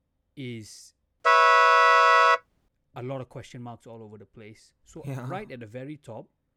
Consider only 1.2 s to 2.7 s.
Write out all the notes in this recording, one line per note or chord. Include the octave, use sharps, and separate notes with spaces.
B4 C#5 E5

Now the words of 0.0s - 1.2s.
is